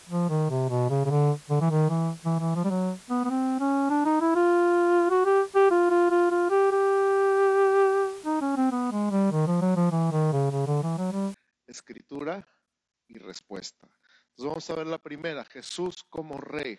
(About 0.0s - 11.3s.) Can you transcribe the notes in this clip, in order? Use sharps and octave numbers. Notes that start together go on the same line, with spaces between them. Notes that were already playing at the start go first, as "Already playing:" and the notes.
F3
D#3
C3
B2
C#3
C#3
D3
D3
E3
D#3
E3
E3
E3
F3
G3
F#3
B3
B3
C4
C#4
D4
D#4
E4
F4
F#4
G4
G4
F4
F4
F4
F4
G4
G4
D#4
C#4
C4
B3
G#3
G3
D#3
F3
F#3
F3
E3
D#3
C#3
C#3
D3
E3
F#3
G3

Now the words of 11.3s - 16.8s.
escritura y respuesta. Entonces vamos a ver la primera, Jesús como rey.